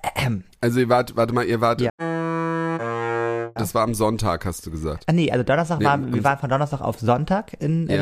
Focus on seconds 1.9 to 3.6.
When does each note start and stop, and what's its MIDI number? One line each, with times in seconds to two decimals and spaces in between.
2.01 2.74 52
2.79 3.44 46